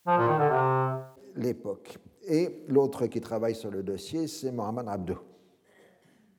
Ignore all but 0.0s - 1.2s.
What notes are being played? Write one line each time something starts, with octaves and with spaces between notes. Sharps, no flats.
F3
A#2
D#3
D3
C3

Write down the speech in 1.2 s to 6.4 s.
l'époque. Et l'autre qui travaille sur le dossier, c'est Mohamed Abdou.